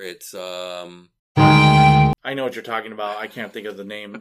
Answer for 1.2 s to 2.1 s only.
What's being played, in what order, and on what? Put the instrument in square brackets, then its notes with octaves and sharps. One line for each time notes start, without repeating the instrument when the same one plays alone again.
[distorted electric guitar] D2 [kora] D#3 G#3 [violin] G5